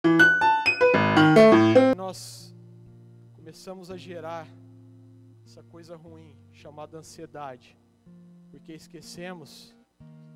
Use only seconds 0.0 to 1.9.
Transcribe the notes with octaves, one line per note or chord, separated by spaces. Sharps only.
E3
F#6
A5
D#7
B4
G#1
D#3
A3
A2
C4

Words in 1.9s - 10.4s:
nós começamos a gerar essa coisa ruim chamada ansiedade, porque esquecemos